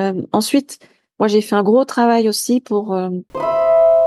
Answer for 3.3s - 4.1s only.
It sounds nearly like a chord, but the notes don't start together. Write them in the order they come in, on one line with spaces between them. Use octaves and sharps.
C5 D#6 B5 E5